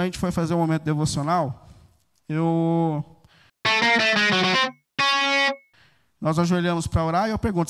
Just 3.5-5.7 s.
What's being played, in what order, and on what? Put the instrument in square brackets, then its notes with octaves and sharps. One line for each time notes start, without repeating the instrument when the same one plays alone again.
[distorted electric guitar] A3
A#3
A3
G#3
F#3
F#3
C4
C#4